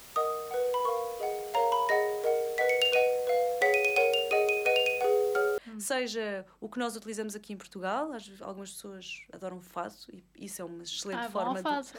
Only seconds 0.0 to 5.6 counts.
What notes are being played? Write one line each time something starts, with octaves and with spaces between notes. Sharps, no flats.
A#4 D#5 F#5 D#6
B4 F#5
B5
A#4 F5 C#6
G#4 D#5 F#5
A#4 C#5 F5 A#5
B5
G#4 D#5 F#5 A#6
A#4 D#5 F#5
B4 D#5 F#5 B6
C#7
F7
B4 D#5 F#5 D#7
B4 F5
G#4 C#5 F#5 B6
D#7
D#7
A#4 C#5 F#5 D#7
F7
G#4 D#5 F#5 D#7
D#7
B4 D#5 F#5 D#7
F7
D#7
G#4 B4 F#5
G#4 C#5 F#5 F6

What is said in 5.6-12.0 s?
Hum. Seja o que nós utilizamos aqui em Portugal, algumas pessoas adoram fado e isso é uma excelente ah, forma bom, de.